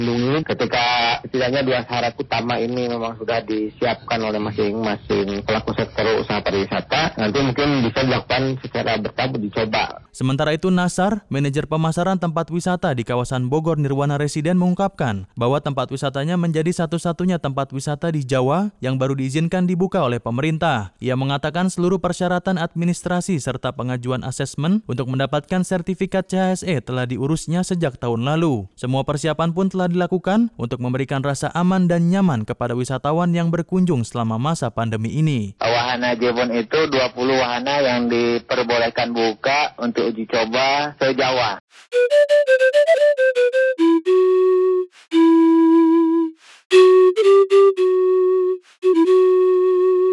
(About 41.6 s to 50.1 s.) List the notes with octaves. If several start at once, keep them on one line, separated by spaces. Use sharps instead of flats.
B4
D5
D5
C5
C5
D5
E5
C5
D5
C5
B4
C5
E4
F#4
E4
F#4
A4
G4
G4
F#4
F#4
E4
F#4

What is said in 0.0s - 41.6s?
lindungi ketika setidaknya dua syarat utama ini memang sudah disiapkan oleh masing-masing pelaku sektor usaha pariwisata nanti mungkin bisa dilakukan secara bertahap dicoba. Sementara itu Nasar, manajer pemasaran tempat wisata di kawasan Bogor Nirwana Residen mengungkapkan bahwa tempat wisatanya menjadi satu-satunya tempat wisata di Jawa yang baru diizinkan dibuka oleh pemerintah. Ia mengatakan seluruh persyaratan administrasi serta pengajuan asesmen untuk mendapatkan sertifikat CHSE telah diurusnya sejak tahun lalu. Semua persiapan pun telah dilakukan untuk memberikan rasa aman dan nyaman kepada wisatawan yang berkunjung selama masa pandemi ini. Wahana Jebon itu 20 wahana yang diperbolehkan buka untuk uji coba se-Jawa.